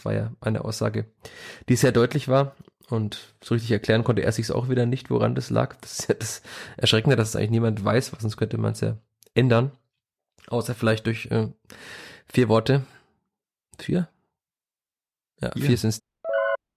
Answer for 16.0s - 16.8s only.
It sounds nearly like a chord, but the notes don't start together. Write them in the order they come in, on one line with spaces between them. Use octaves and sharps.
E5 C#5 F#6 C6